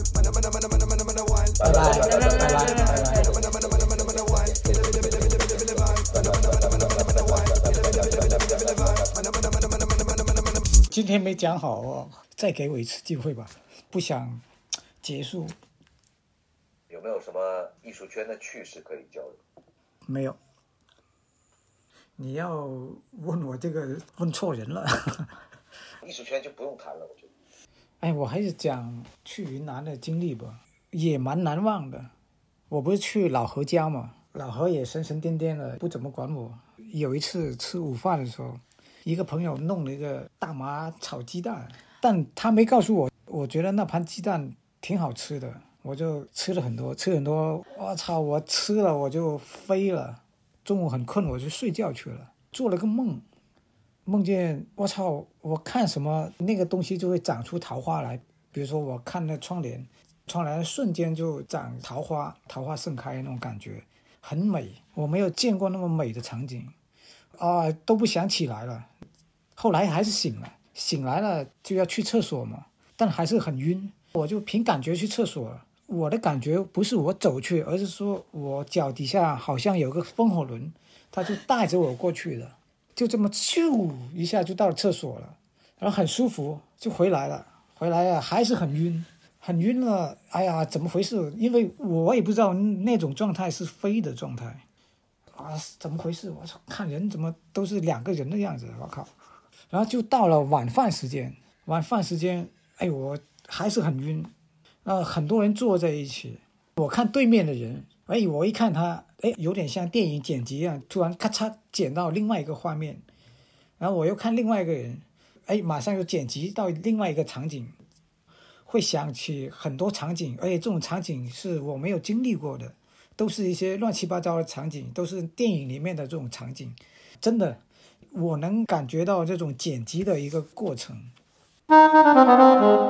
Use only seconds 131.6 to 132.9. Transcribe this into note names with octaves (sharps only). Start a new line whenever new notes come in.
D#4
D#4
D4
C4
B3
C4
G#3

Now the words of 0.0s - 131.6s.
拜拜。今天没讲好哦，再给我一次机会吧，不想结束。有没有什么艺术圈的趣事可以交流？没有。你要问我这个问错人了。艺术圈就不用谈了，我觉得。哎，我还是讲去云南的经历吧，也蛮难忘的。我不是去老何家嘛，老何也神神颠颠的，不怎么管我。有一次吃午饭的时候，一个朋友弄了一个大麻炒鸡蛋，但他没告诉我，我觉得那盘鸡蛋挺好吃的，我就吃了很多，吃很多。我操，我吃了我就飞了。中午很困，我就睡觉去了，做了个梦。梦见我操，我看什么那个东西就会长出桃花来。比如说我看那窗帘，窗帘瞬间就长桃花，桃花盛开那种感觉，很美。我没有见过那么美的场景，啊，都不想起来了。后来还是醒了，醒来了就要去厕所嘛，但还是很晕，我就凭感觉去厕所了。我的感觉不是我走去，而是说我脚底下好像有个风火轮，它就带着我过去的。就这么咻一下就到了厕所了，然后很舒服，就回来了。回来啊，还是很晕，很晕了。哎呀，怎么回事？因为我也不知道那种状态是飞的状态啊，怎么回事？我操，看人怎么都是两个人的样子，我靠！然后就到了晚饭时间，晚饭时间，哎，我还是很晕。啊，很多人坐在一起，我看对面的人，哎，我一看他，哎，有点像电影剪辑一样，突然咔嚓剪到另外一个画面，然后我又看另外一个人，哎，马上又剪辑到另外一个场景，会想起很多场景，而且这种场景是我没有经历过的，都是一些乱七八糟的场景，都是电影里面的这种场景，真的，我能感觉到这种剪辑的一个过程，